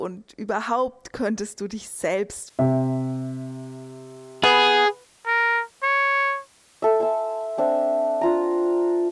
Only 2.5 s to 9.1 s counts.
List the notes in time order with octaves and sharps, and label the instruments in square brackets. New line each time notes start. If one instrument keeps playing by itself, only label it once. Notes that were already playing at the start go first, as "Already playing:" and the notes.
[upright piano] C3 E5
[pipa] B3 [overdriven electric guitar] G#4
[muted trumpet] A#4
C#5
[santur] A4 E5
E5 G#5 A5 C6
C4 D4 E5
D4 F4 A#5